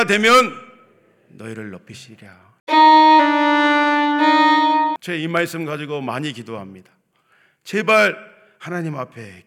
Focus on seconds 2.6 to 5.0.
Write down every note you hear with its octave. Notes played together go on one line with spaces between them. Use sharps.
D#4
D4
D#4